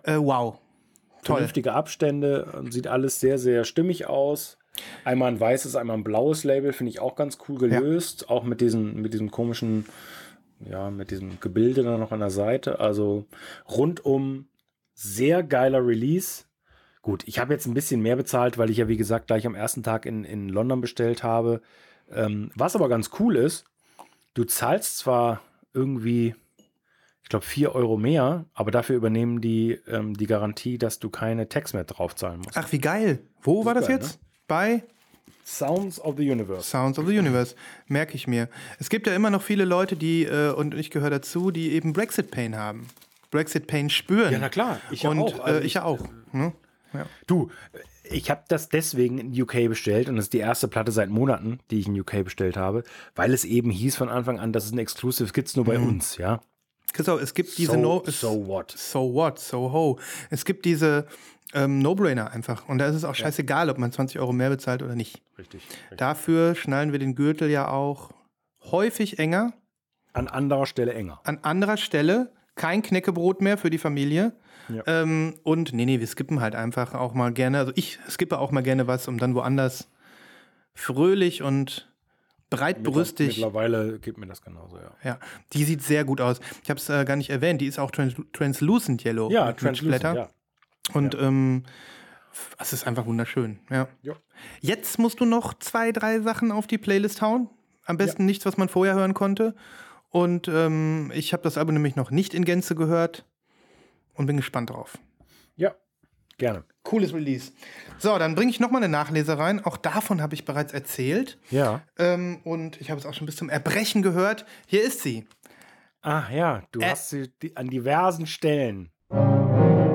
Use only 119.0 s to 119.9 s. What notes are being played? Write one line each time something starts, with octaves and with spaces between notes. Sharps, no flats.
A2 C#3 G3
A2 C3 D#3 E3 F#3